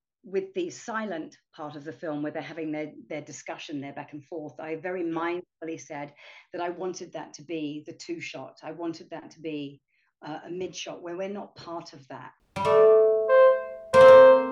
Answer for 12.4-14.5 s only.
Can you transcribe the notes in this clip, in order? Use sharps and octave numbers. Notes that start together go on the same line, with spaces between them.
G3
A3 D5
C5
A#3 C5
C4
A#3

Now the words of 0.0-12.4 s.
with the silent part of the film where they're having their their discussion their back and forth i very mindfully said that i wanted that to be the two shot. I wanted that to be uh, a mid shot where we're not part of that.